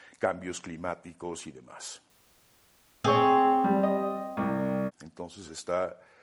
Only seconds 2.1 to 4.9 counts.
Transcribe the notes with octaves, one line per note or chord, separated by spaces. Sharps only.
C4 G#4 C#5
G3
D#5
C2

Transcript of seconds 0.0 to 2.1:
cambios climáticos y demás.